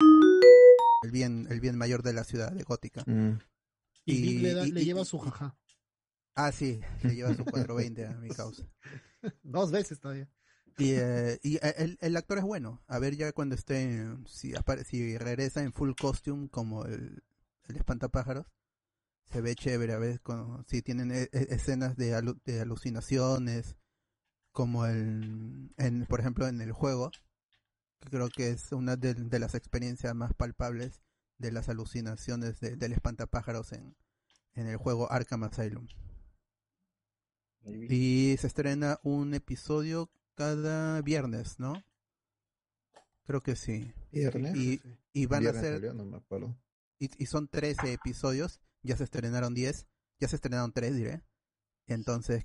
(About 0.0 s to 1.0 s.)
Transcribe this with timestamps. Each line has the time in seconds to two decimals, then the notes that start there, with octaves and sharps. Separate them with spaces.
0.01 D#4
0.22 F#4
0.42 B4
0.79 A#5